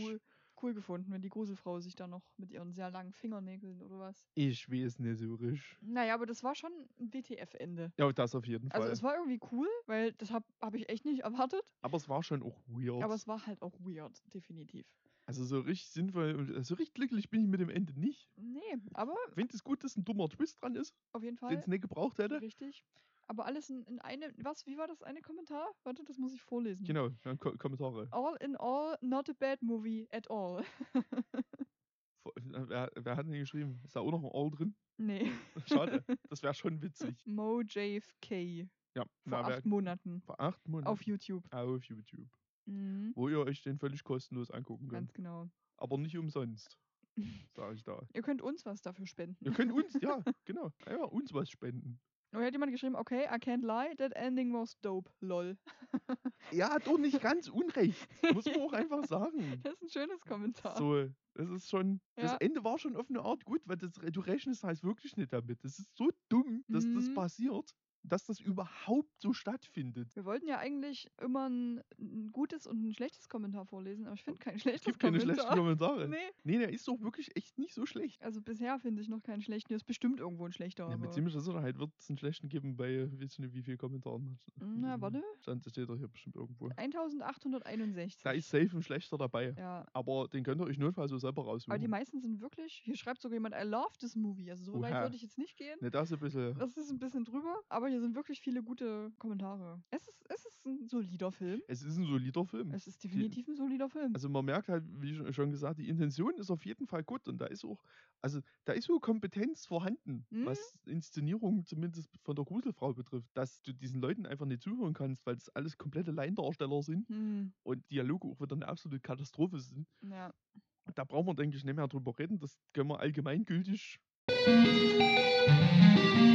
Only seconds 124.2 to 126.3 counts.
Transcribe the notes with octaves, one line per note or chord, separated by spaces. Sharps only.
B4
A#3
G#4
G5
B4
D3
F3
G#3
G4
A#3